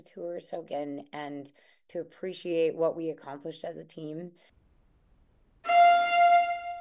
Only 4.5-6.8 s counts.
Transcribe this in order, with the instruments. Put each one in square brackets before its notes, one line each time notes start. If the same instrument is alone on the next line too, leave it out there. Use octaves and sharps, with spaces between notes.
[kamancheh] F5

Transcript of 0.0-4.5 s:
tour soak in and to appreciate what we accomplished as a team.